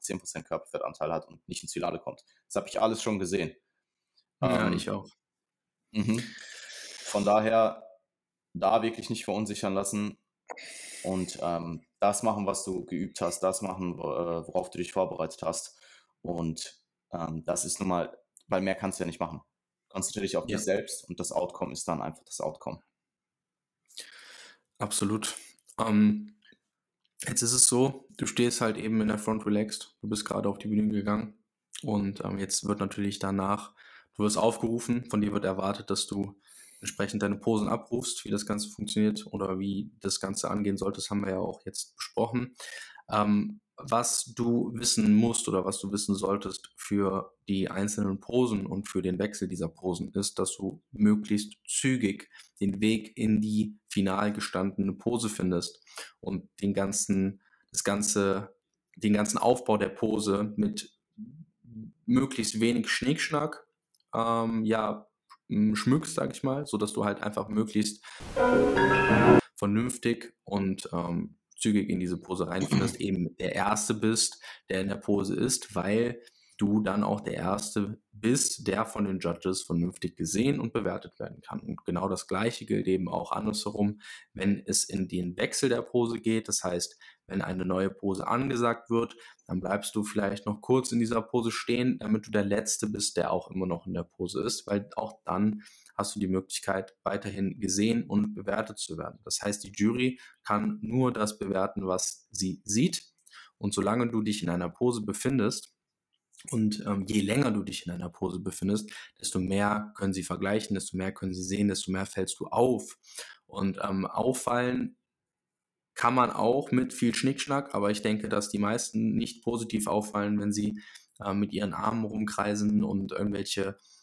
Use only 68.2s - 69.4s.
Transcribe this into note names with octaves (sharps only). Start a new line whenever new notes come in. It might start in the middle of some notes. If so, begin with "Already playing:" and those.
B3 A#4 C5
C#3
G3 A#5 G#6
E6 G6 D#7 E7
C2 F2 A#2
D#3 F#3 A3 B3 D4 F4